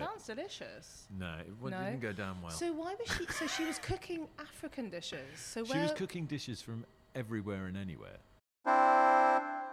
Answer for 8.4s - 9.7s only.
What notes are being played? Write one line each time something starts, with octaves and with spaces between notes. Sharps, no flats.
C4 D4 E4 C5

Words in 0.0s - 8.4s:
Sounds delicious. No, it No? didn't go down well. So why was she? So she was cooking African dishes. So she was cooking dishes from everywhere and anywhere.